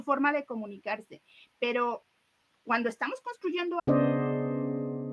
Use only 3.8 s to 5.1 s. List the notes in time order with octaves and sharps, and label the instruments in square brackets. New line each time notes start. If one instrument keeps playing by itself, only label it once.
[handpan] C#3 B3 D4 C5 D5 D#5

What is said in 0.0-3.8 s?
forma de comunicarse. Pero cuando estamos construyendo